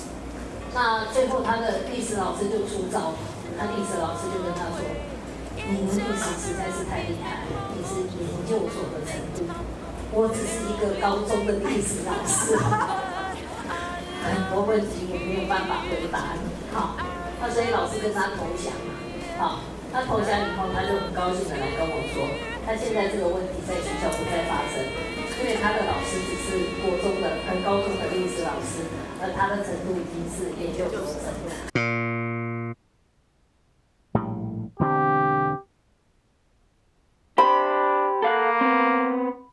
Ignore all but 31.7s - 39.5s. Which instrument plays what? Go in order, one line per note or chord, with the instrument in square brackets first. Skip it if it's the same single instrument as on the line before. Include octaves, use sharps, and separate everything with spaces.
[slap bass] A#2
A#1 A2 G3
[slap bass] E1 D3 C4 [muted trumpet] G4
[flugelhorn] D4 [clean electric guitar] G4 C5 [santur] B5
[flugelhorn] A#3 [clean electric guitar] A4 F5 F#5
[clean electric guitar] B3 C4